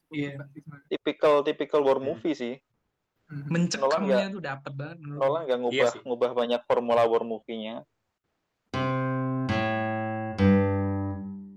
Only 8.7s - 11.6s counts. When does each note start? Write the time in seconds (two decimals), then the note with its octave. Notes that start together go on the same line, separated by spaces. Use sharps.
8.74 C3
9.49 A2
10.38 G2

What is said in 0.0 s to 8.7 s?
Iya. sih sebenarnya. typical typical war movie sih Hmm. Mencekamnya tuh dapat banget Nolan nggak ngubah Iya sih. ngubah banyak formula war movie-nya